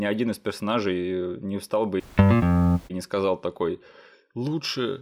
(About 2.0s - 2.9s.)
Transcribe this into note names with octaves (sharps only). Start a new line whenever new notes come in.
G2
A#2
F2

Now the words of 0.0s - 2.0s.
один из персонажей не встал бы